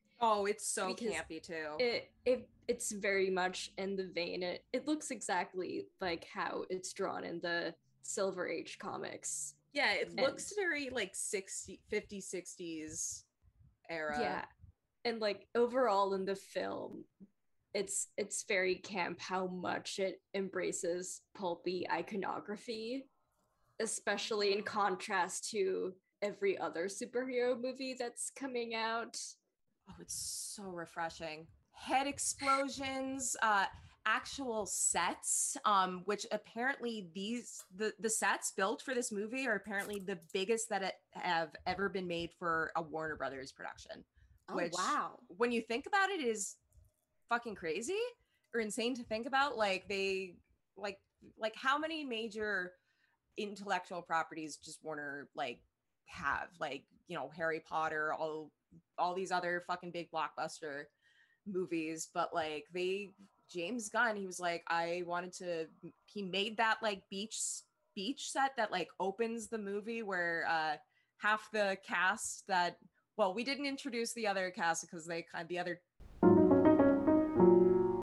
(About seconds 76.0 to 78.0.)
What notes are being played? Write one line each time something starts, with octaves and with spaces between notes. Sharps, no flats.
G#2 F#3 F4
D#4
C#4
D#4
C#4
D#4
A#2 F#3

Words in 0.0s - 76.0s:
Oh, it's so Because campy too. It it it's very much in the vein. It it looks exactly like how it's drawn in the Silver Age comics. yeah, it and- looks very like 60, 50, 60s era. yeah. And like overall in the film, it's it's very camp how much it embraces pulpy iconography, especially in contrast to every other superhero movie that's coming out. Oh, it's so refreshing. Head explosions, uh actual sets um which apparently these the the sets built for this movie are apparently the biggest that it have ever been made for a Warner Brothers production. oh which- wow. When you think about it, it is fucking crazy or insane to think about like they like like how many major intellectual properties just Warner like have like you know Harry Potter all all these other fucking big blockbuster movies but like they James Gunn he was like I wanted to he made that like beach beach set that like opens the movie where uh half the cast that well we didn't introduce the other cast because they kind of the other